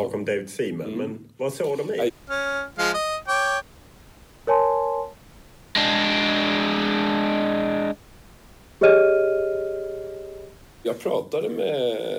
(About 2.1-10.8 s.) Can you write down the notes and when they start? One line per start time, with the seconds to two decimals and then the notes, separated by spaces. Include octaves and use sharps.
2.30 C#4 F6
2.79 F3 G#3 F5
2.94 D#5
3.28 C#5 G5 D6
4.47 A#4 C#5 G#5 A5 C6
5.76 G#3 D4
8.81 G4 G#4 C#5 D#5 F6 D#7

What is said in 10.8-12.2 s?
Jag pratade med